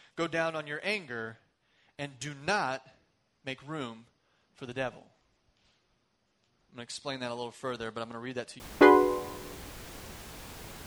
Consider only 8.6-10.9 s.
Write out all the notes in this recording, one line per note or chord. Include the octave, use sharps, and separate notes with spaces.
D4 F#4 G#4 B4 C6